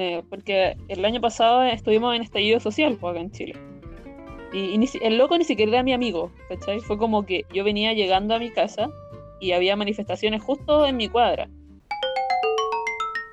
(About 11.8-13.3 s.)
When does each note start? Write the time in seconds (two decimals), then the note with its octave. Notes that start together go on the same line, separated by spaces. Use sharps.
11.91 G#5
12.03 C5
12.16 G5
12.30 F#5
12.43 A4
12.58 C#6
12.72 A#5
12.87 C7
13.00 E6
13.15 A#6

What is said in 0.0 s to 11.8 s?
el- porque el año pasado estuvimos en estallido social pues, acá en Chile. Y, y ni el loco ni siquiera era mi amigo, ¿cachai? Fue como que yo venía llegando a mi casa y había manifestaciones justo en mi cuadra.